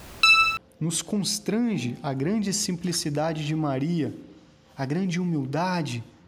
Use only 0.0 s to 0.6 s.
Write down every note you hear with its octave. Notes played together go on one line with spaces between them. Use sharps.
E6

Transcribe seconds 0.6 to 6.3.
nos constrange a grande simplicidade de Maria, a grande humildade